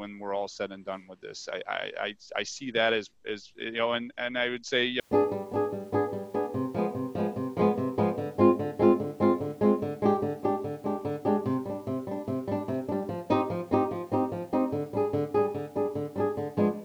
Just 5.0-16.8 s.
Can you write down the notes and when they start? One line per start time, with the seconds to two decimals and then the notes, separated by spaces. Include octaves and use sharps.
5.11 B3 D4 G#4
5.32 G3
5.51 B3 D4 G#4
5.72 G3
5.92 B3 D4 G#4
6.13 G3
6.34 B3 D4 G#4
6.54 C3
6.74 F3 G#3 B3
6.95 C3
7.15 F3 G#3 B3
7.36 C3
7.57 F3 G#3 B3
7.78 C3
7.98 F3 G#3 B3
8.18 D3
8.38 G#3 C4 F4
8.59 D3
8.79 G#3 C4 F4
9.00 D3
9.20 G#3 C4 F4
9.40 D3
9.61 G#3 C4 F4
9.82 D3
10.02 G#3 D4 G4
10.22 D3
10.43 G#3 D4 G4
10.64 D3
10.84 G#3 D4 G4
11.05 D3
11.25 G#3 D4 G4
11.46 C3
11.66 G3 D4
11.87 C3
12.07 G3 D4
12.28 C3
12.48 G3 D4
12.68 C3
12.88 G3 D4
13.09 F3
13.30 C4 D#4 G4
13.50 F3
13.71 C4 D#4 G4
13.91 F3
14.12 C4 D#4 G4
14.32 F3
14.53 C4 D#4 G4
14.72 D3
14.93 G3 D4 G#4
15.13 D3
15.34 G3 D4 G#4
15.54 D3
15.75 G3 D4 G#4
15.95 D3
16.16 G3 D4 G#4
16.37 D3
16.57 F3 G#3 B3 D4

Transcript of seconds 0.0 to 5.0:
when we're all said and done with this. I i i see that as as you know and and i would say you